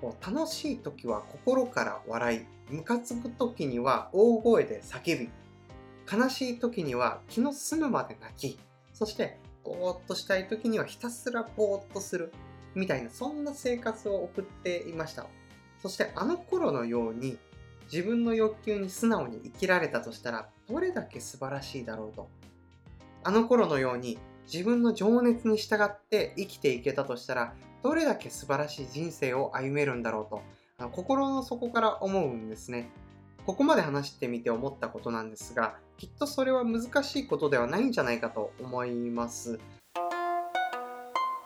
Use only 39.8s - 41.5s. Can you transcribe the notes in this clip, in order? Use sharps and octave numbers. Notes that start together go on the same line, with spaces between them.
F3
F4
F#5
B3
C6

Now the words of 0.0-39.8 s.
楽しい時は心から笑い、ムカつく時には大声で叫び、悲しい時には気の済むまで泣き、そしてぼーっとしたい時にはひたすらぼーっとする、みたいな、そんな生活を送っていました。そしてあの頃のように自分の欲求に素直に生きられたとしたら、どれだけ素晴らしいだろうと。あの頃のように自分の情熱に従って生きていけたとしたら、どれだけ素晴らしい人生を歩めるんだろうと、心の底から思うんですね。ここまで話してみて思ったことなんですが、きっとそれは難しいことではないんじゃないかと思います。